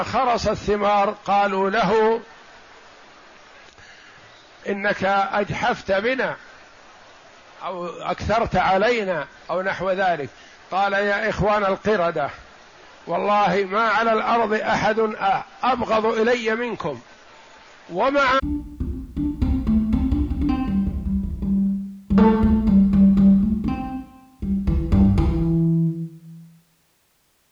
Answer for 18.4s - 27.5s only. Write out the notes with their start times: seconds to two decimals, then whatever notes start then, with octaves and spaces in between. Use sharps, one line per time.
18.42 D4
18.80 C4
19.17 D4
19.42 C4
19.67 A3
19.93 C4
20.12 D4
20.30 C4
20.41 D4
20.49 C4
20.68 G3
20.86 E3
21.05 G3
21.23 E3
21.42 G3
22.10 G3
22.18 A3
22.43 A3
22.67 G3
22.93 G3
23.17 G3
23.43 A3
23.64 D4
23.68 C4
24.42 G3
24.67 E3
24.92 G2
25.18 E3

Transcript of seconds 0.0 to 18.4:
خرس الثمار قالوا له إنك أجحفت بنا أو أكثرت علينا أو نحو ذلك. قال يا إخوان القردة والله ما على الأرض أحد أبغض إلي منكم. ومع